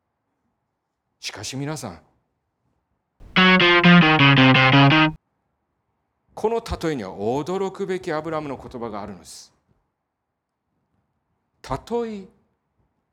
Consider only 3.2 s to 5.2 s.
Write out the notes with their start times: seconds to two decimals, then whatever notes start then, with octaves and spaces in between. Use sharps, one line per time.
3.37 F#3
3.61 F3
3.85 F3
4.02 D#3
4.20 C#3
4.38 C3
4.56 C3
4.73 C#3
4.91 D#3